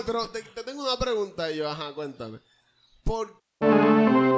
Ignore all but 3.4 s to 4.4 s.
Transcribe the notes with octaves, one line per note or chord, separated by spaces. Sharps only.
D3 A3
G#3
A3
C3 C4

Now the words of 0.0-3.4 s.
pero te, te tengo una pregunta. Y yo, ajá, cuéntame. ¿Por